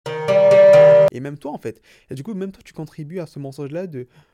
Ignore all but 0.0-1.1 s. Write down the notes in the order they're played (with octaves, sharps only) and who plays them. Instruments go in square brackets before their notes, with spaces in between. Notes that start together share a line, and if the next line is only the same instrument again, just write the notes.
[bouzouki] D#3
G3
G3
D#3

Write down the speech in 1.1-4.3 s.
Et même toi, en fait. Et du coup, même toi, tu contribues à ce mensonge-là de